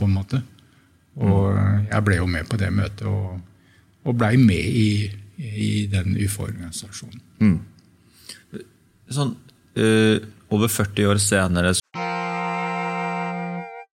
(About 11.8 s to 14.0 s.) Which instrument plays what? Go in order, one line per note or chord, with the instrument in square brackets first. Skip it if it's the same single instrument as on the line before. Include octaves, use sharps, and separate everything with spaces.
[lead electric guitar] F3 [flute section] A#4 F5 G5 [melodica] A#5 C6 E6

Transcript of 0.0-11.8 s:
på en måte. Og jeg ble jo med på det møtet, og, og blei med i, i den UFO-organisasjonen. Mm. Sånn, øh over 40 år senere,